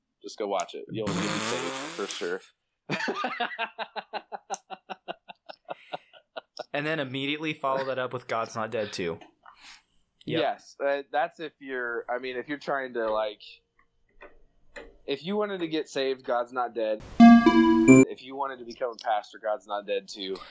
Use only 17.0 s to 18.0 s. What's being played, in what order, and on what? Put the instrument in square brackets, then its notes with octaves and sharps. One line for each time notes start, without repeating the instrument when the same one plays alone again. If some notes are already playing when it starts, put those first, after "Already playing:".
[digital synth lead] A#3
E4
[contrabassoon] C3 [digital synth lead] D7